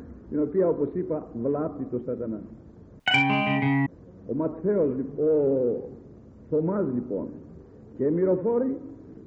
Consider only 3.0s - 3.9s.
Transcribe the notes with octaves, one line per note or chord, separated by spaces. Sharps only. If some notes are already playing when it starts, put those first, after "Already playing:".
F#5
C#3 G5
G#3
C#3
C#3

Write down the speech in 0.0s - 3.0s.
την οποία όπως είπα βλάπτει το σατανάς